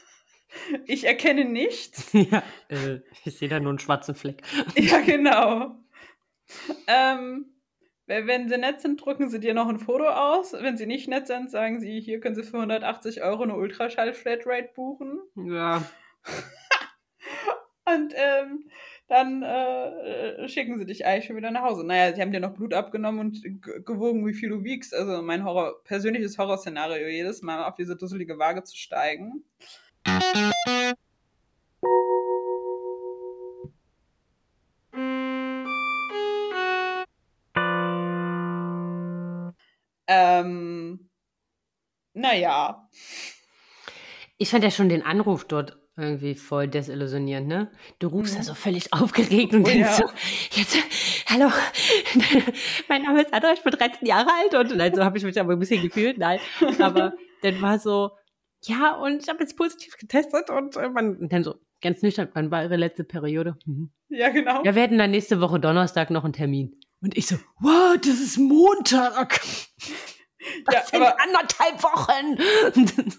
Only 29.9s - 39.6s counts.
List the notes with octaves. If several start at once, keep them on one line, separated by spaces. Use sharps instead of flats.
F#2
F#4
G#3
F5
B3
F#4 B4 A#5
C4
D6
G#4
F#4
F3 B4 D5